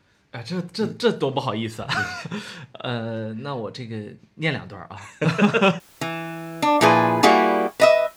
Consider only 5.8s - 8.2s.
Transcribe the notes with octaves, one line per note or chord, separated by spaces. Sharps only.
E3
D4
A#2 F3 E4 G#4 B4
G3 A#3 E4 F#4 G#4
B4 D#5 E5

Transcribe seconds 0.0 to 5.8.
哎，这这这多不好意思啊！呃，那我这个念两段啊，